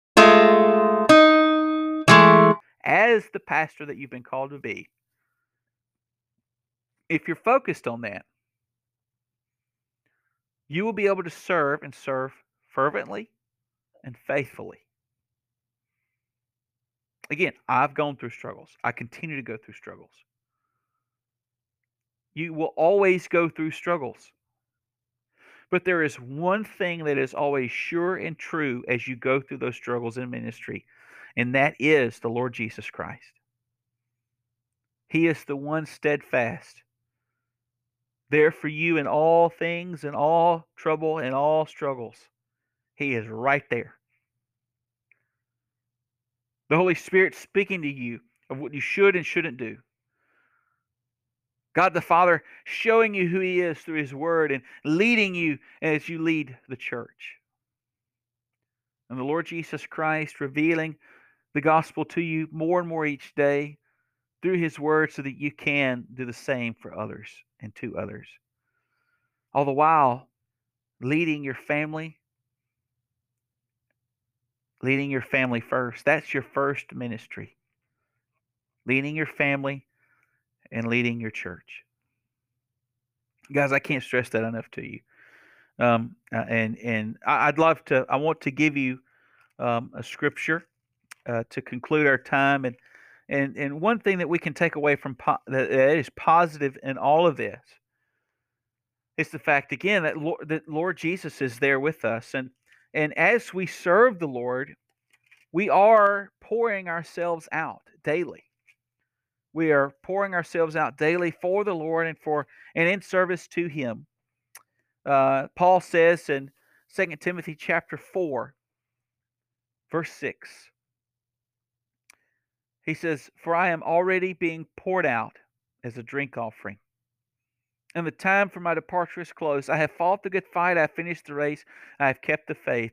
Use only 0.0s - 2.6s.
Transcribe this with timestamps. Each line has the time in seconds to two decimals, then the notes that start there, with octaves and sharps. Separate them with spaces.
0.17 G#3 A3 F4
1.09 D#4
2.08 E3 G#3 A3